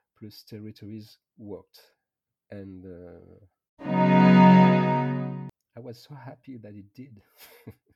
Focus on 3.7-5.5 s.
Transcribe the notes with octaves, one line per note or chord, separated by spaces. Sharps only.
C#3 F#3 B3 D#4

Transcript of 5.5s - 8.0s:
I was so happy that it did.